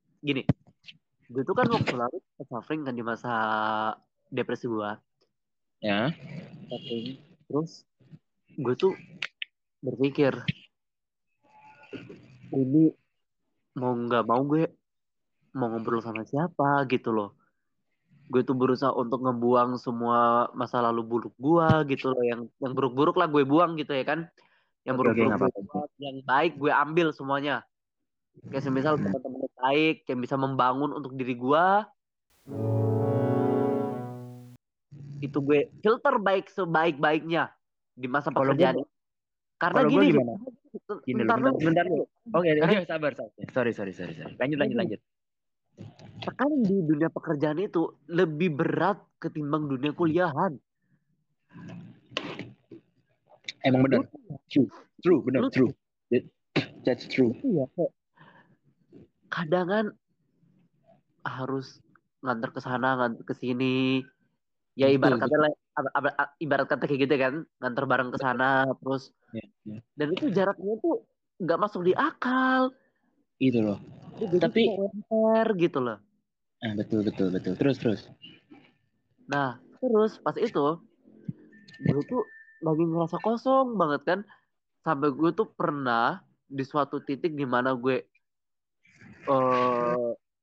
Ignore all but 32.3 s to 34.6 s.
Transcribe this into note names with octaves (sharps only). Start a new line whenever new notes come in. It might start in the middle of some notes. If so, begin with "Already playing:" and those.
A2 C#3 F#3 A3
B2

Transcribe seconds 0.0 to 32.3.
gini. Gue tuh kan waktu lalu suffering kan di masa depresi gue. Ya. Suffering. Terus gue tuh berpikir ini mau nggak mau gue mau ngobrol sama siapa gitu loh. Gue tuh berusaha untuk ngebuang semua masa lalu buruk gue gitu loh. Yang yang buruk-buruk lah gue buang gitu ya kan. Yang buruk-buruk yang baik gue ambil semuanya. Kayak semisal teman-teman yang baik yang bisa membangun untuk diri gue